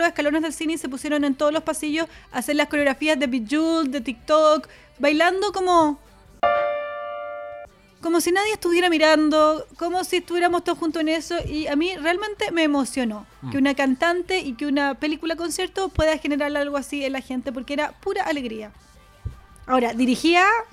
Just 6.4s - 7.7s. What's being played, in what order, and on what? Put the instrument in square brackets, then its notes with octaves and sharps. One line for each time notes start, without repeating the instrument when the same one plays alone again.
[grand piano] D5 F5